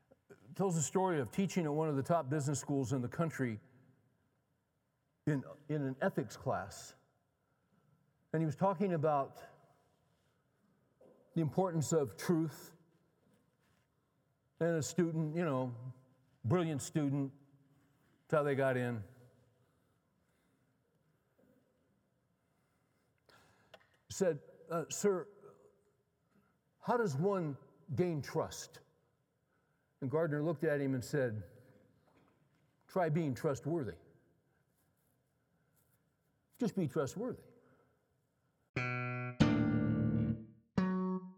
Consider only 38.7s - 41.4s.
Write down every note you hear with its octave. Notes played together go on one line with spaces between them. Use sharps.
B2
D#1 A2 A#3 D4
F#3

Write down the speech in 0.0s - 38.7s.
tells the story of teaching at one of the top business schools in the country in, in an ethics class. And he was talking about the importance of truth. And a student, you know, brilliant student, that's how they got in. Said, uh, Sir, how does one gain trust? And Gardner looked at him and said, Try being trustworthy. Just be trustworthy.